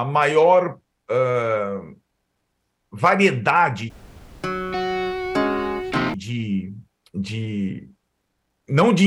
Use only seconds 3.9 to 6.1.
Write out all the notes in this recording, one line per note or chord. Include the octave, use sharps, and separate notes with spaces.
F#3
F#4
G#3 C#4
C3 F3 A#3 D#4 F4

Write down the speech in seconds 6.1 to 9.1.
de, de, não de